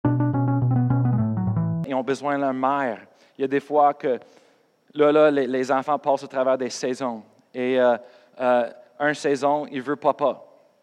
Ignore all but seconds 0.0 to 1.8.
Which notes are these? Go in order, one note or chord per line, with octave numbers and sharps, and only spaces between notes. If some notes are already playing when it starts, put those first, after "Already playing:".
B2 D4
D4
B2 C#4
C#4
B2
C4
B3
B2 C#4
B3
G#3
A2 A3
F#3
A2
E3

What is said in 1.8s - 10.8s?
Ils ont besoin de leur mère. Il y a des fois que, là, là, les, enfants passent au travers des saisons. Et euh, euh, une saison, il veut papa.